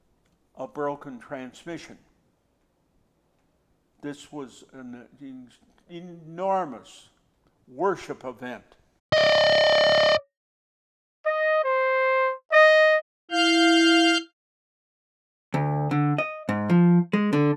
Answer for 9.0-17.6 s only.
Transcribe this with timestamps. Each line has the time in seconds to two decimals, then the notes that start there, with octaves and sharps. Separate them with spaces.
9.13 D5 D#5
11.26 D#5
11.65 C5
12.51 D#5
13.31 E4 F5 F6 G6
15.54 D2
15.91 D3
16.18 D#5
16.49 G#2
16.70 F3
17.13 G#3
17.33 D3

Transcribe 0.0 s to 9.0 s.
a broken transmission. This was an enormous worship event